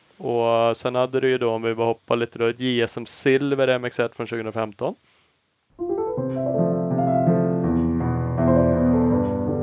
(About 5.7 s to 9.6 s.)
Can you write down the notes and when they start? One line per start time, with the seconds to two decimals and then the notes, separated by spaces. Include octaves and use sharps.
5.79 F4
5.89 G4
5.98 A4
6.07 B4
6.17 C3 C5
6.36 E5
6.46 D5
6.54 F3 A3 E5
6.72 E5
6.91 C3
6.98 F5
7.07 E5
7.14 F5
7.27 F3 A3
7.64 E2
8.00 B2 B3
8.38 E2 E5
8.48 C5
8.56 D5
8.74 B2 B3
8.93 A4
9.11 G2 B4
9.47 D3 G3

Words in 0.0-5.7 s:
Och sen hade du ju då, om vi bara hoppar lite då, ett JSM Silver MX1 från 2015.